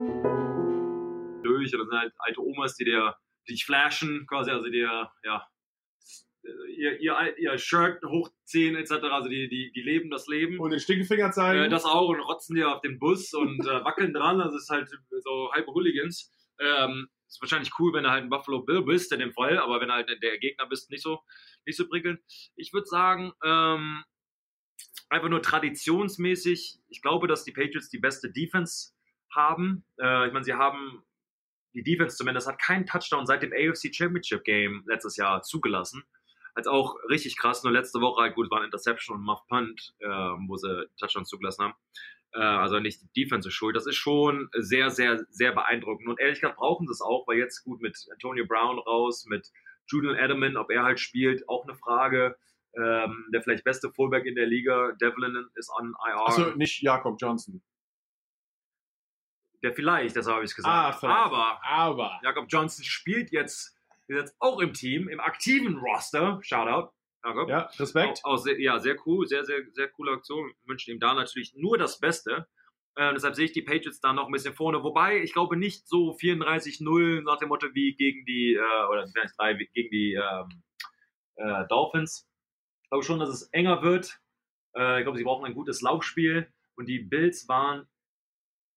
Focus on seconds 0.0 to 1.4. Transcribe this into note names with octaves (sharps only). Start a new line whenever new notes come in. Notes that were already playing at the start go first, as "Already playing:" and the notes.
Already playing: B3 A4
B2
C3 G#4 B4
B3
F3